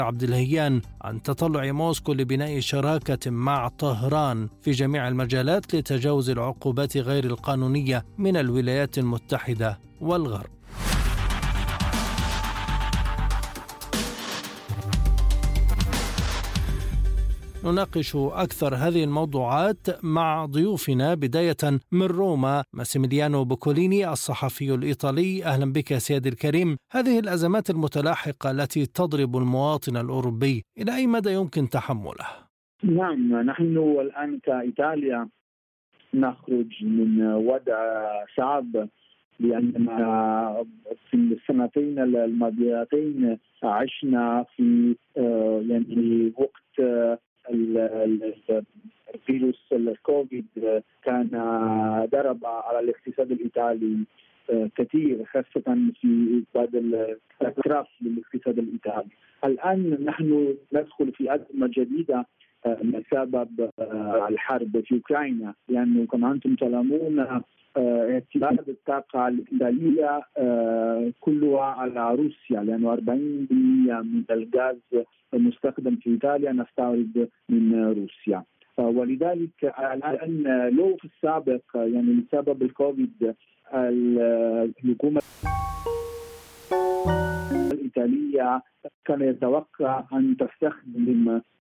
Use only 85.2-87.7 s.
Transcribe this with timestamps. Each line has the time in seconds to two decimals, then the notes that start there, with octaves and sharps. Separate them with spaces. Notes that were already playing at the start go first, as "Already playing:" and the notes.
85.43 G1 D#2 G5 C#6
85.86 A#4
86.71 F#4 C#5 F#5 A5
87.05 E2 E3 D5 A#5 F#6
87.51 C#4 F4